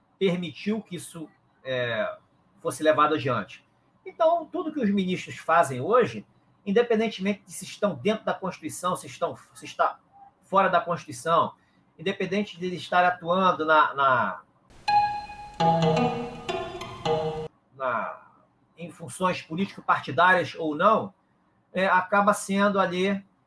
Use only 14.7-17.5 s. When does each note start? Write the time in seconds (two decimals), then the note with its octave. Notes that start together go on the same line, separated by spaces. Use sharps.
14.88 G#5
15.60 E3
15.83 D#3
15.97 B3
16.49 F4
16.81 C6
17.06 D#3